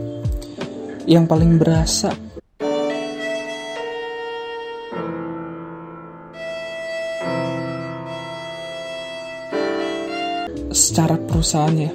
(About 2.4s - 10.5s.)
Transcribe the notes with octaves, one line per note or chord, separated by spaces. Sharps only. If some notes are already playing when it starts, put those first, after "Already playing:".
E2 D3 A3 D5
E5
E5
E5
A#4
F1 F2 E3
E5
F2 C3 E3
E5
G2 D3 A3 E4 G4 D5
E5
F5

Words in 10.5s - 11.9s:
secara perusahaan ya.